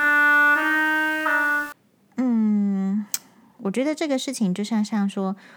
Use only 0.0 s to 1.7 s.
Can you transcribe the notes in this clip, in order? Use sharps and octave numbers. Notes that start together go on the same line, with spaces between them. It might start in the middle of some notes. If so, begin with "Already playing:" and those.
Already playing: D4
D#4
D4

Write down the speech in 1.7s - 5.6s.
嗯，我觉得这个事情就像像说，